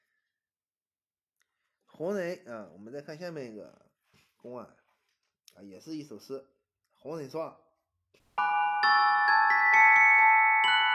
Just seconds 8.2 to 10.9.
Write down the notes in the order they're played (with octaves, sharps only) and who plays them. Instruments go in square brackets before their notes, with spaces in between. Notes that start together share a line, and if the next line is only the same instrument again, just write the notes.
[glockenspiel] G#5 B5 D6 F#6
G#5 C#6 E6 A6
A5 E6 G#6
B6
A5 E6 C#7
C#7
A5 E6
B5 F#6 F#7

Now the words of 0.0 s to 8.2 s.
红人啊，我们再看下面一个公案。啊，也是一首诗，《红人说》，